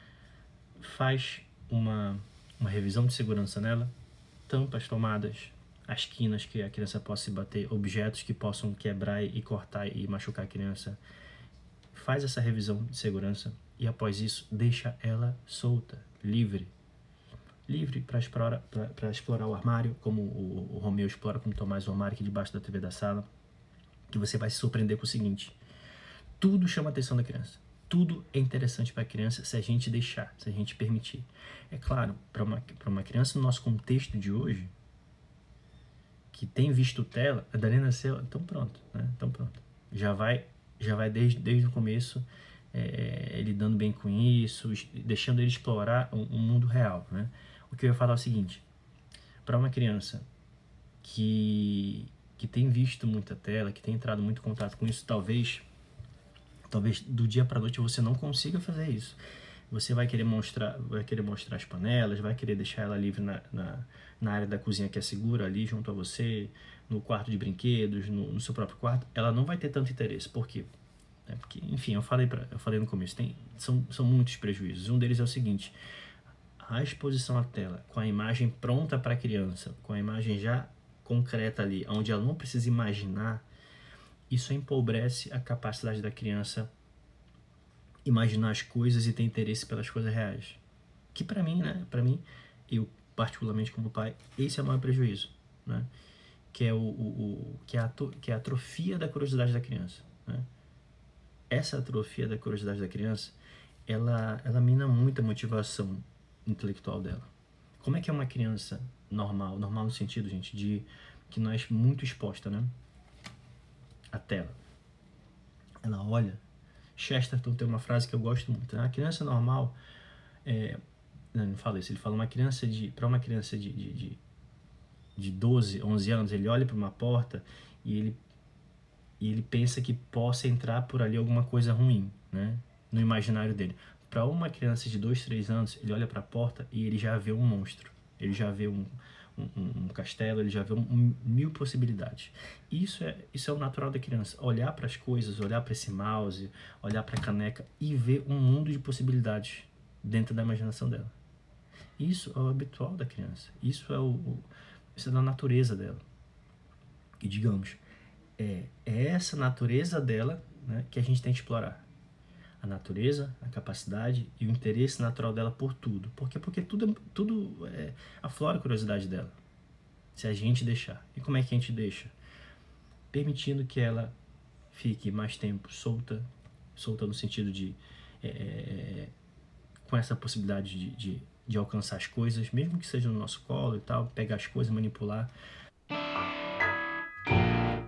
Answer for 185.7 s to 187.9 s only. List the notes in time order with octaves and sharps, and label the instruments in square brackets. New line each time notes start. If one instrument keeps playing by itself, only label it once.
[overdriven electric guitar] D4 E4
[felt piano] D6
D#6 G#6 B6
[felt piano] A#1 F#4 D7 [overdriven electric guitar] D3 A#3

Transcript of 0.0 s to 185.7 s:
faz uma, uma revisão de segurança nela, tampa as tomadas, as quinas que a criança possa bater, objetos que possam quebrar e cortar e machucar a criança. Faz essa revisão de segurança e após isso deixa ela solta, livre, livre para explorar, explorar o armário, como o, o Romeu explora com o Tomás o armário aqui debaixo da TV da sala, que você vai se surpreender com o seguinte: tudo chama a atenção da criança. Tudo é interessante para a criança se a gente deixar, se a gente permitir. É claro, para uma, uma criança no nosso contexto de hoje, que tem visto tela, a Dani nasceu, então pronto, né? Então pronto. Já vai, já vai desde, desde o começo é, ele dando bem com isso, deixando ele explorar o, o mundo real, né? O que eu ia falar é o seguinte, para uma criança que, que tem visto muita tela, que tem entrado muito contato com isso, talvez talvez do dia para noite você não consiga fazer isso. Você vai querer mostrar, vai querer mostrar as panelas, vai querer deixar ela livre na, na, na área da cozinha que é segura ali junto a você, no quarto de brinquedos, no, no seu próprio quarto. Ela não vai ter tanto interesse. Por quê? É porque, enfim, eu falei, pra, eu falei no começo, tem, são, são muitos prejuízos. Um deles é o seguinte: a exposição à tela com a imagem pronta para a criança, com a imagem já concreta ali, onde ela não precisa imaginar, isso empobrece a capacidade da criança imaginar as coisas e ter interesse pelas coisas reais. Que para mim, né, para mim, eu particularmente como pai, esse é o maior prejuízo, né? Que é o, o, o que, é a, que é a atrofia da curiosidade da criança, né? Essa atrofia da curiosidade da criança, ela, ela mina muito a motivação intelectual dela. Como é que é uma criança normal, normal no sentido, gente, de que não é muito exposta, né? A tela. Ela olha Chesterton tem uma frase que eu gosto muito. Né? A criança normal, é, não, não fala isso, ele fala uma criança de, para uma criança de, de, de, de 12, 11 anos, ele olha para uma porta e ele, e ele pensa que possa entrar por ali alguma coisa ruim, né? No imaginário dele. Para uma criança de 2, 3 anos, ele olha para a porta e ele já vê um monstro. Ele já vê um, um, um, castelo, ele já vê um, mil possibilidades. Isso é, isso é o natural da criança, olhar para as coisas, olhar para esse mouse, olhar para a caneca e ver um mundo de possibilidades dentro da imaginação dela. Isso é o habitual da criança, isso é, o, o isso é da natureza dela. E digamos, é, é essa natureza dela né, que a gente tem que explorar a natureza, a capacidade e o interesse natural dela por tudo. Por quê? Porque tudo, tudo é, aflora a curiosidade dela, se a gente deixar. E como é que a gente deixa? Permitindo que ela fique mais tempo solta, solta no sentido de é, é, com essa possibilidade de, de, de, alcançar as coisas, mesmo que seja no nosso colo e tal, pegar as coisas, manipular,